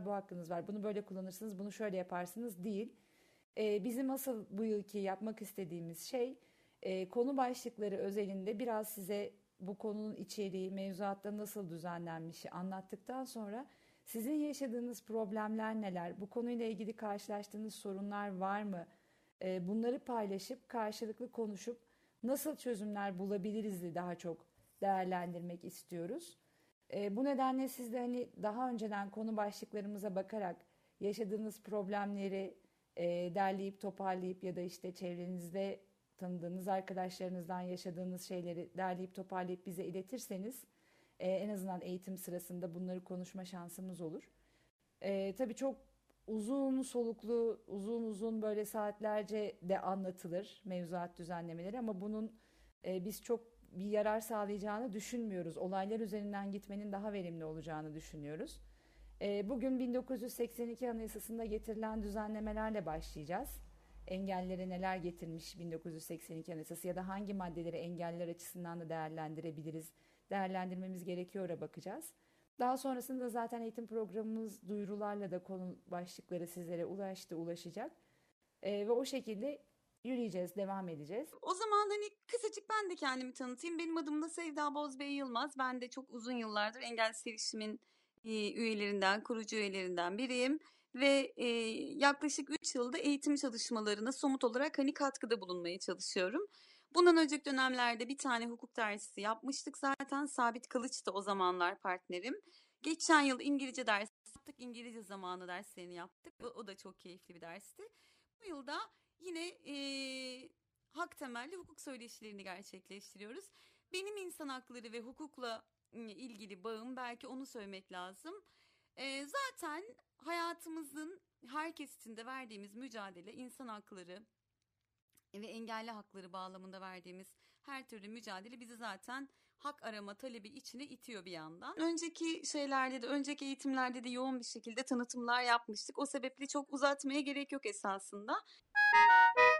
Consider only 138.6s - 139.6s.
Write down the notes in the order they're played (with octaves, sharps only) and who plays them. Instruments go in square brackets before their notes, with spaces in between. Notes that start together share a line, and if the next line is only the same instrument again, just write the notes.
[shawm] G#5
[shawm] G#4 [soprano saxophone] A#5
[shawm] F#5
[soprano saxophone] B4 [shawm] D#5